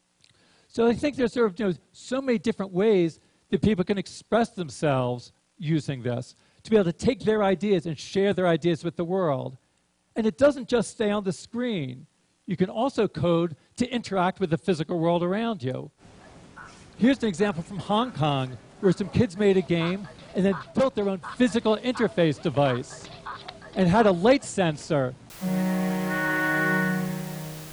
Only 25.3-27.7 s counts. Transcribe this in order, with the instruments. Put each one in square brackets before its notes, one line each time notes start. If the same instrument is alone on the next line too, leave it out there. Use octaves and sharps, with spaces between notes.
[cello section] D#3 F#3
[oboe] F#4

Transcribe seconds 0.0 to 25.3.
So I think there's sort of you know, so many different ways that people can express themselves using this, to be able to take their ideas and share their ideas with the world. And it doesn't just stay on the screen. You can also code to interact with the physical world around you. Here's an example from Hong Kong where some kids made a game and then built their own physical interface device and had a light sensor.